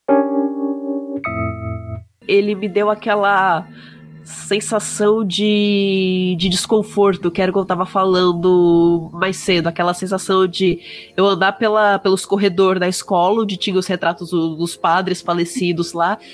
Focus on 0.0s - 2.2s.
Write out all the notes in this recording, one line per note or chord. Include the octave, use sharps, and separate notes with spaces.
C#4 D4 G4 A#4 C#5
F2 A2 E5 D#6 C#7